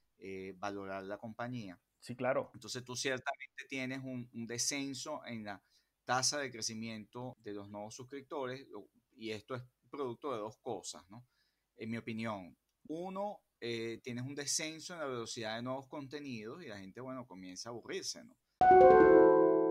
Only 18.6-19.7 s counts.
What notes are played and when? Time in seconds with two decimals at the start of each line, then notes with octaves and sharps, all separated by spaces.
18.61 F#5
18.71 F#4
18.81 C5
18.90 A4
19.00 E4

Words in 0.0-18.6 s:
eh, valorar la compañía. Sí, claro. Entonces tú ciertamente tienes un, un, descenso en la tasa de crecimiento de los nuevos suscriptores y esto es producto de dos cosas, ¿no? En mi opinión. Uno, eh, tienes un descenso en la velocidad de nuevos contenidos y la gente, bueno, comienza a aburrirse, ¿no?